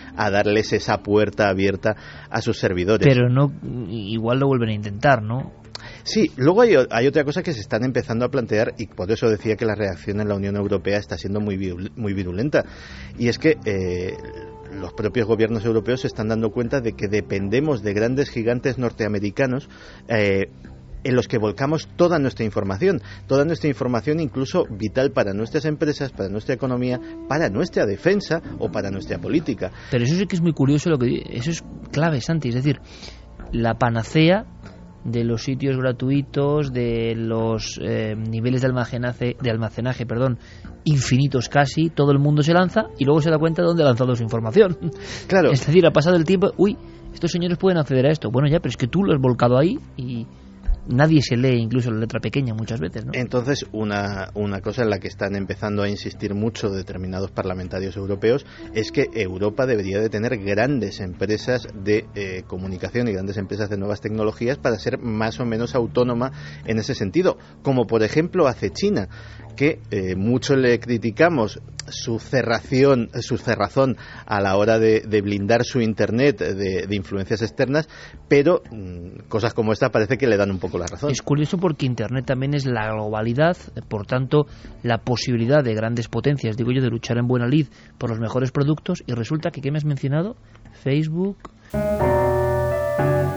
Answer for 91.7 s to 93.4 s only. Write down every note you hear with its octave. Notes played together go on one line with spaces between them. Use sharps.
D2 G#3
E1 B2 C4 F#4 D5 A#5
E5
F#2 C#3 C4 D4 F#4 G#5